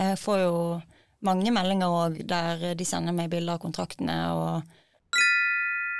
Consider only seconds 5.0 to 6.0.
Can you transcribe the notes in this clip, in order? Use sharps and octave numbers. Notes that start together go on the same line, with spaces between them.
F6 A6 B6 D#7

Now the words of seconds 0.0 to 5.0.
Jeg får jo mange meldinger òg der de sender meg bilder av kontraktene og